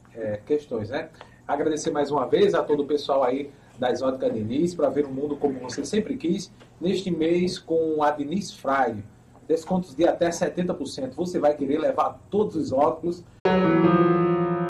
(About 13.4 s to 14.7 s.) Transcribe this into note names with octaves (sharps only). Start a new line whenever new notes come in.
F#3
E3
F3